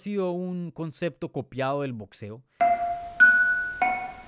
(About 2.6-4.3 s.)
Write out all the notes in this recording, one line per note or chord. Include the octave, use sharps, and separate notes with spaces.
F5
F#6
F#5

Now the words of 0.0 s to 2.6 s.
sido un concepto copiado del boxeo,